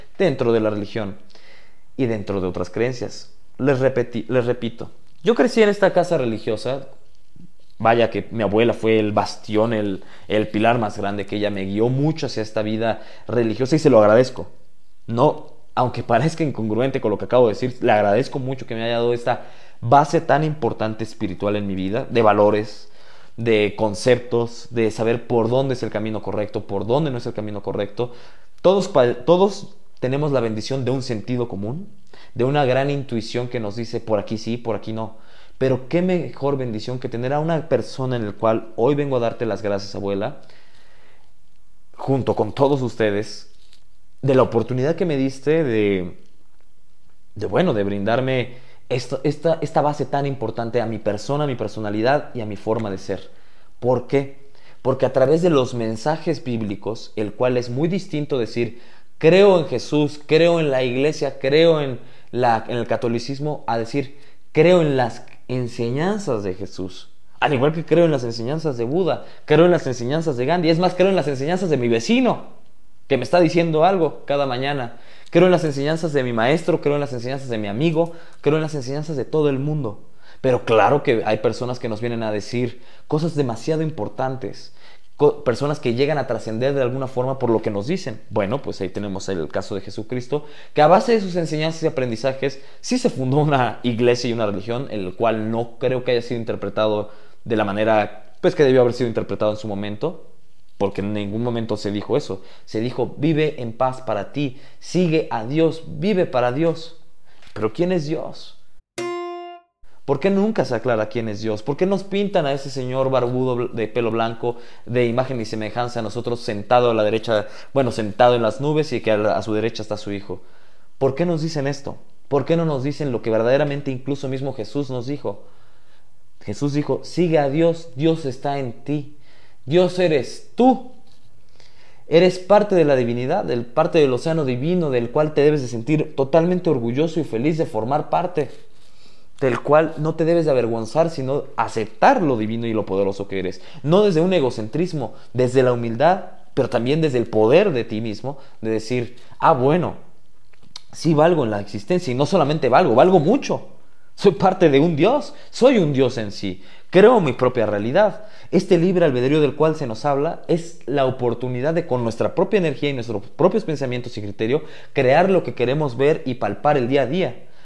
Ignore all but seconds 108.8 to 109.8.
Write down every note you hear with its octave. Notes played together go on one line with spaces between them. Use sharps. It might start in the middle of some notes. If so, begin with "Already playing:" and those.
F4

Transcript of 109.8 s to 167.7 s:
¿Por qué nunca se aclara quién es Dios? ¿Por qué nos pintan a ese señor barbudo de pelo blanco, de imagen y semejanza, a nosotros sentado a la derecha, bueno, sentado en las nubes y que a, su derecha está su hijo? ¿Por qué nos dicen esto? ¿Por qué no nos dicen lo que verdaderamente incluso mismo Jesús nos dijo? Jesús dijo, sigue a Dios, Dios está en ti, Dios eres tú. Eres parte de la divinidad, del parte del océano divino del cual te debes de sentir totalmente orgulloso y feliz de formar parte, del cual no te debes de avergonzar, sino aceptar lo divino y lo poderoso que eres. No desde un egocentrismo, desde la humildad, pero también desde el poder de ti mismo, de decir, ah, bueno, sí valgo en la existencia y no solamente valgo, valgo mucho. Soy parte de un Dios, soy un Dios en sí, creo mi propia realidad. Este libre albedrío del cual se nos habla es la oportunidad de con nuestra propia energía y nuestros propios pensamientos y criterio crear lo que queremos ver y palpar el día a día.